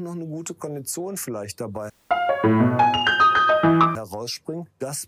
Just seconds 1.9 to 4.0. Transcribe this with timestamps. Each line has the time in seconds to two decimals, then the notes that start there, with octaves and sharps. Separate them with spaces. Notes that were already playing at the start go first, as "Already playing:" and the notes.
2.11 F5
2.29 C#5
2.43 A2
2.60 B2
2.79 G#5
2.94 F7
3.07 G6
3.20 D#6
3.35 G6
3.49 D#5
3.63 E3
3.81 D6